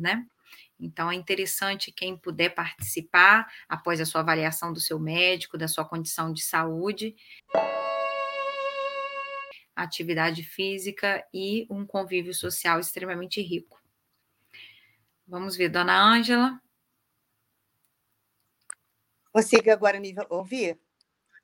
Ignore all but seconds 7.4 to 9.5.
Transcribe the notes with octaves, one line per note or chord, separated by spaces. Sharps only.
C#5 E5 A5